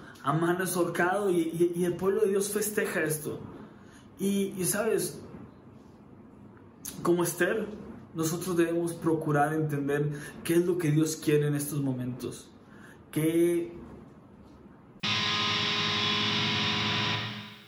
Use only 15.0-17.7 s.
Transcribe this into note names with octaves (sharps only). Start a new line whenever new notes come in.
A2 G#3